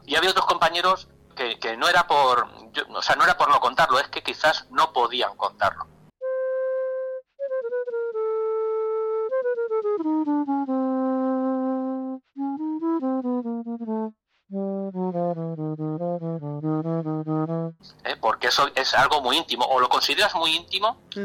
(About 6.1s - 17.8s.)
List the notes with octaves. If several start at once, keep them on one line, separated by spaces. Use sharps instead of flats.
C5
C#5
C5
A#4
B4
B4
A#4
A4
C5
B4
A#4
A4
G#4
E4
D#4
D4
C#4
C4
C#4
D#4
E4
C4
B3
A#3
A#3
A#3
A3
G3
F#3
F3
E3
D#3
D#3
F3
E3
D3
D#3
E3
D#3
D#3
E3